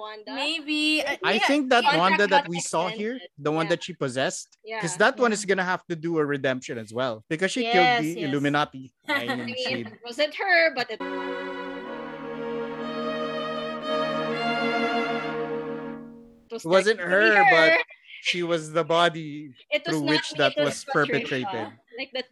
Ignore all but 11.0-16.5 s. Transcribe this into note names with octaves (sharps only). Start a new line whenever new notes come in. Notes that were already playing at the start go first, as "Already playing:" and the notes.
Already playing: F#3 C#4 B4
D#3 A#3 C#4
A#4
D#5
D#3 A#3 C#4 D#5
F5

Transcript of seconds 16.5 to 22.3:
was. It wasn't technically her, but she was the body it was through not which me, that it was Patricia. perpetrated. Like that